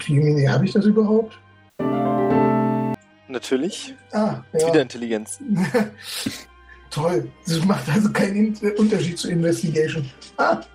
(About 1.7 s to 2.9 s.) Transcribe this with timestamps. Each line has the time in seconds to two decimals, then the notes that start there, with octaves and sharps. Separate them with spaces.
1.79 C3 A3 D4 D5
1.93 F5
2.05 C5
2.18 G4
2.30 C3 A3 D4 A4